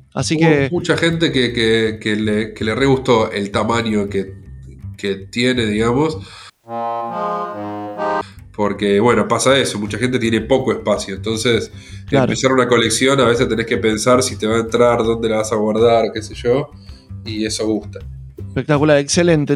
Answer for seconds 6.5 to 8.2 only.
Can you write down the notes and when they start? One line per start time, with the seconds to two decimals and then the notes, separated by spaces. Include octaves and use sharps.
6.66 A#2
7.09 F3 G#3
7.52 G#2
7.95 F3 G#3 D#4 G4